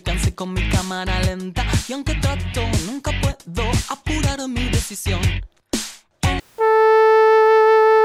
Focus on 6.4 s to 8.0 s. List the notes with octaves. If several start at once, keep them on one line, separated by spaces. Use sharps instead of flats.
A4